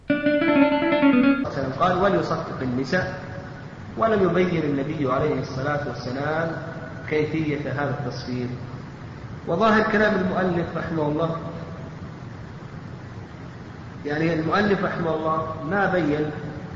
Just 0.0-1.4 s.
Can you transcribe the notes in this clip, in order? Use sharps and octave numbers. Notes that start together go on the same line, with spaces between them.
D4
D4
E4
D4
C#4
D4
D4
E4
D4
C#4
B3
C#4